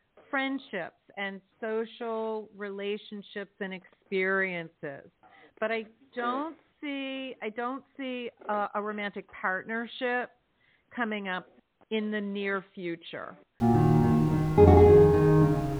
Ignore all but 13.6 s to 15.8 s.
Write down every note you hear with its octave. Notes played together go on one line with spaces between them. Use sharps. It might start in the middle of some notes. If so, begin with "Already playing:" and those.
Already playing: A#2 F#4
D#3
D#3
D#3
F2 G#4
F#4
G#4
D#3
D#3
C#3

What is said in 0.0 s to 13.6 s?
friendships and social relationships and experiences. But I don't see I don't see a, a romantic partnership coming up in the near future.